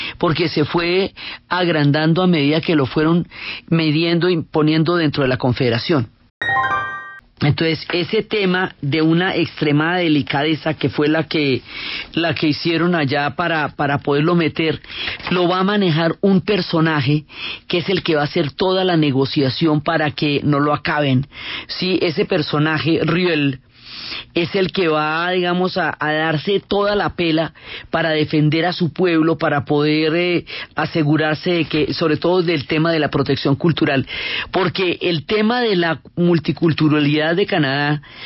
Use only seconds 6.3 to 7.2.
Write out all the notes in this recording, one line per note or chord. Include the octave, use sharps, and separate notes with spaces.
A#6
G5
C6
G6
D6